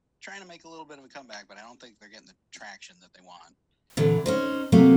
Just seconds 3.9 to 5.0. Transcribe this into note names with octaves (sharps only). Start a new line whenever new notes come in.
A#2 D3 E3
C#4 D#4 C5
C3 F#3 A3 A#3